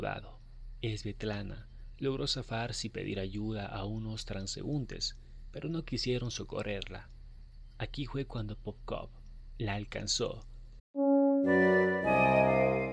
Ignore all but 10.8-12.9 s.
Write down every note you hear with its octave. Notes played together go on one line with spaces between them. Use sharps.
C#4
F#2 F#3 B4 D5
C2 C3 D4 D#5 G#5
F5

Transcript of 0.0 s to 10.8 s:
dado, Svetlana logró zafarse y pedir ayuda a unos transeúntes, pero no quisieron socorrerla. Aquí fue cuando Popkov la alcanzó